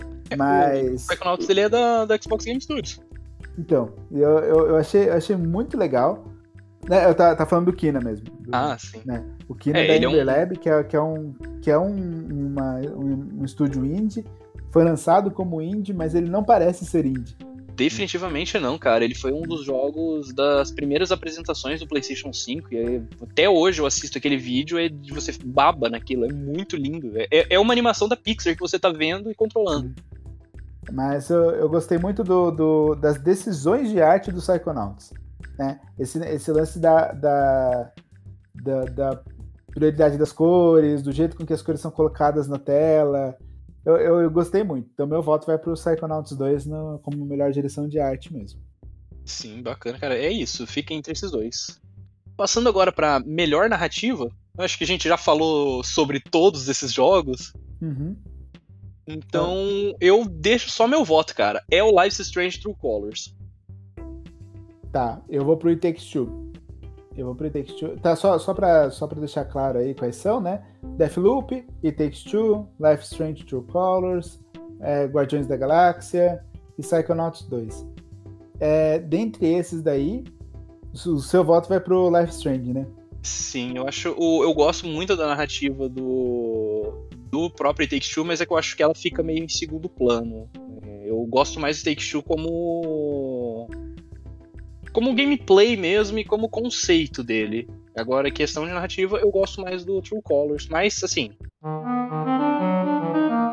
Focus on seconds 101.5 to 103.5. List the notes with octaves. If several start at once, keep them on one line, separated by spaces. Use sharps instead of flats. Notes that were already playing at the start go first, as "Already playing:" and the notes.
D#3
B3
D#3
C4
D4
F#3
D4
E3
D#4
A#3